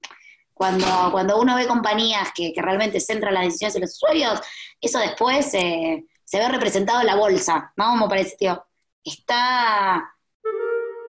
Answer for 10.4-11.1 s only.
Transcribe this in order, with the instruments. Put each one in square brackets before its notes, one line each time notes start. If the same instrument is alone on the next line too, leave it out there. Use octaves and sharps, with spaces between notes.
[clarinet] A4
G4
A#4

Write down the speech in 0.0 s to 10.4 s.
cuando, cuando uno ve compañías que, realmente centran las decisiones de los usuarios, eso después se se ve representado en la bolsa, ¿no? Como pareció. Está,